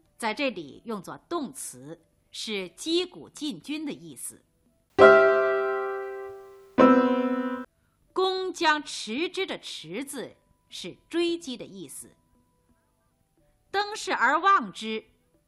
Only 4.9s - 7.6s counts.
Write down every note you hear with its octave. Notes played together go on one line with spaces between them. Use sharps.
G4 C5 E5 F6
B3 C4 E6